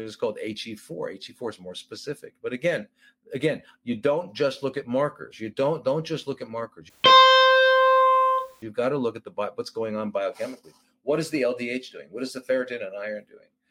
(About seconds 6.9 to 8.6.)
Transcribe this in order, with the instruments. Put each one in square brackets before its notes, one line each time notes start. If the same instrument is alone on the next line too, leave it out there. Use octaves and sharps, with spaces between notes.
[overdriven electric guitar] C5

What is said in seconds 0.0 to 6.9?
It's called HE4. HE4 is more specific. But again, again, you don't just look at markers. You don't don't just look at markers.